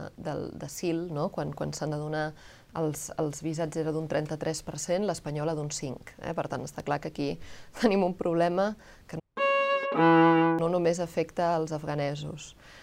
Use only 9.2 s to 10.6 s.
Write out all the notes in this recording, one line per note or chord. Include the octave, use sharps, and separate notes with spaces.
C#5
E3